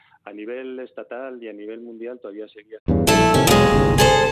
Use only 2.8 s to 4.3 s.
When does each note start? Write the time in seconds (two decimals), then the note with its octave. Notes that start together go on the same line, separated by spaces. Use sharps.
2.88 E2 G2 C#3
3.07 A#1 G3 A3 E4 A4
3.34 A1 C3 D#3 C#4
3.47 E1 D#2 B2 F#3 G#3
3.72 G1 C2 G2
3.98 G#4 A4 C5